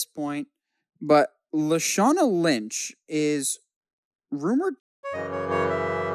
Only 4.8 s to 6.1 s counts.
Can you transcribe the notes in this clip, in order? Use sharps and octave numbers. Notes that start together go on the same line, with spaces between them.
C#5
F#2 C#3 E3 D#5
C#5
C#5
E5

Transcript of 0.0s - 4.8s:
point. But Lashana Lynch is rumored